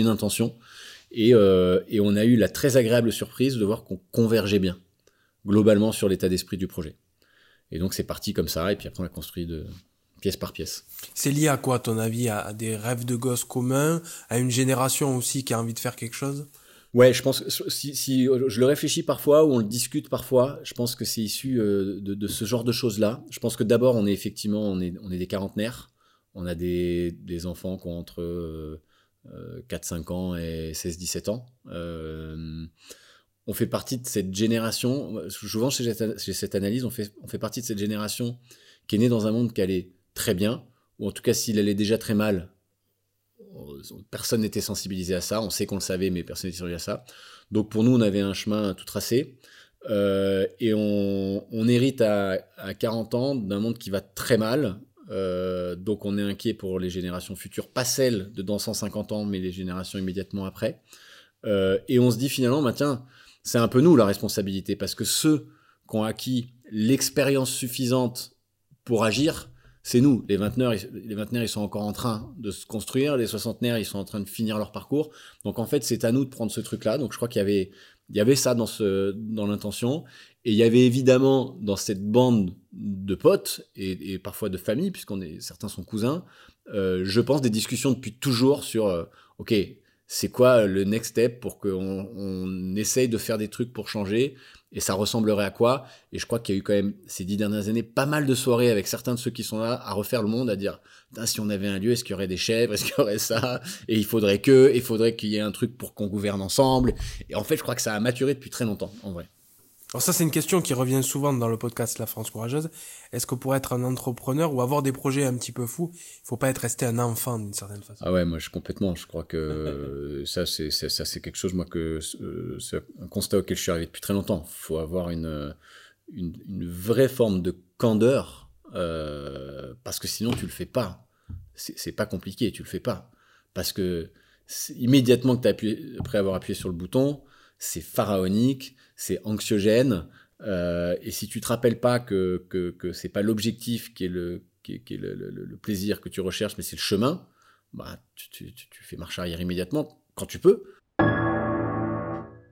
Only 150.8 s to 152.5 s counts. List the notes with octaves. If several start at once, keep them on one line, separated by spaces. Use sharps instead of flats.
A#1 E2 A2 G#6